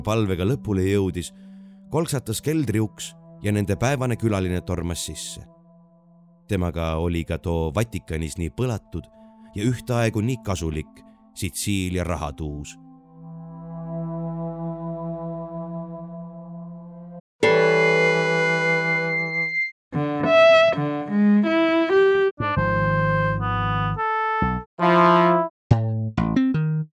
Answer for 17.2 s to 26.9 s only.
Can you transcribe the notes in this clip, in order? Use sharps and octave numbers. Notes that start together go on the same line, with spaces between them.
E3 G3 A4 B4 C#5 C7
D3
E5
D3
G#3
E4
G4
G#2 D4
G#1 D#3 F3 C5
B3
A4
B1
F3 E4
A2
A1
C4
D#3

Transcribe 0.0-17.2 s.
palvega lõpule jõudis, kolksatas keldriuks ja nende päevane külaline tormas sisse. temaga oli ka too Vatikanis nii põlatud ja ühtaegu nii kasulik Sitsiilia rahatuus